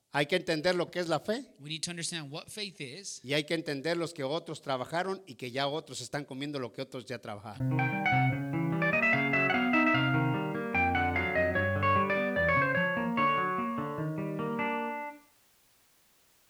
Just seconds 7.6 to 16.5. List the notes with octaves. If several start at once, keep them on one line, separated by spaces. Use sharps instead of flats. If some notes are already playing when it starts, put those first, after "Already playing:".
Already playing: C3
D#3
G5
G3
F#5
C3
C#3
E3
G3
D5
A#3 D#5
E5
C#3 F5
F#3 E5
F#5
B3 F5
D#4 E5
E5
C3 F5
D#3
G3
A#3
F2 G5
D3 F#5
F#3 F5
F2 D#5
G2 C#5
D3
C#5
G3
D5
B3
E2 D5
C#5
C#3
C5
F3 C#5
A#3
D3 C#5
F#3
A#3
D3
D#3
G3
A#3
D4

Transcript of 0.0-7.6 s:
Hay que entender lo que es la fe We need to understand what faith is. y hay que entender los que otros trabajaron y que ya otros están comiendo lo que otros ya trabajaron.